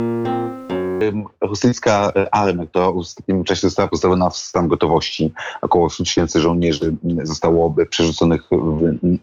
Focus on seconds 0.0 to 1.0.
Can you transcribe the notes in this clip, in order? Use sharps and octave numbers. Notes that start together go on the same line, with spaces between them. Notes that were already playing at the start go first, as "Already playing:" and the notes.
Already playing: A#2
C4
F#2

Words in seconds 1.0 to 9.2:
rosyjska armia, która w ostatnim czasie została postawiona w stan gotowości, około 100 tysięcy żołnierzy zostało przerzuconych w,